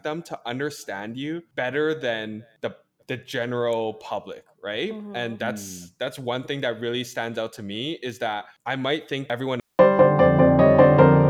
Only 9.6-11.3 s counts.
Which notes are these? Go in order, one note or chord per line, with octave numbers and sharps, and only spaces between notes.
G3 C5 D5
D3 C5 D5
F2 C5 D5
F2 C5 D5
G3 C#5 D#5
D3 C5 D5
F2 A#4 C5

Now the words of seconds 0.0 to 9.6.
them to understand you better than the the general public right mm-hmm. and that's mm. that's one thing that really stands out to me is that i might think everyone